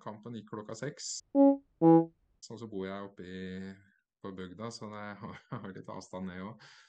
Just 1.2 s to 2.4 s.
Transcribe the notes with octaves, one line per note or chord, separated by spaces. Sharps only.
C#4
E3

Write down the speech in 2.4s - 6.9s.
Og så bor jeg oppe i, på bygda, så jeg har litt avstand ned òg.